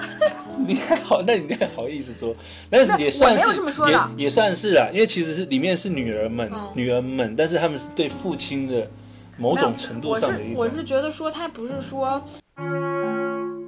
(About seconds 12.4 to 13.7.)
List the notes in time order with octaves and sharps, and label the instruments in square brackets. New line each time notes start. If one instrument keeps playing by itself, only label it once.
[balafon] D#3 [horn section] C#4 [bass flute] F4
[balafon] A3